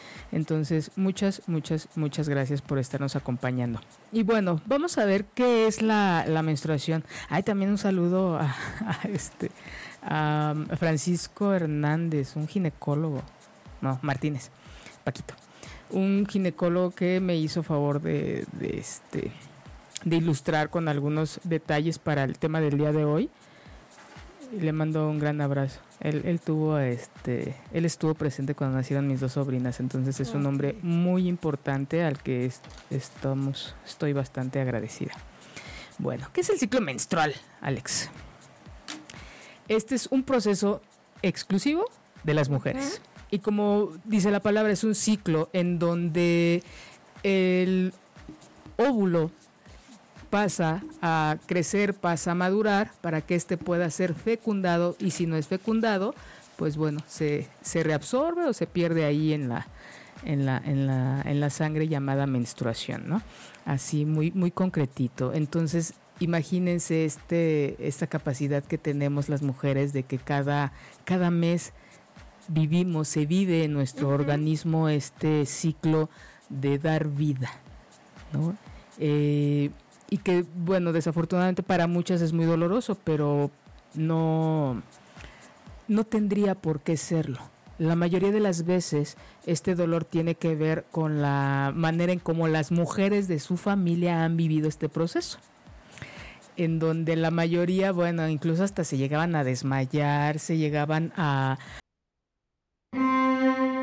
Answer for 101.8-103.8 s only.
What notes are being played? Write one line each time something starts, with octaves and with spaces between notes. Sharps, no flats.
C4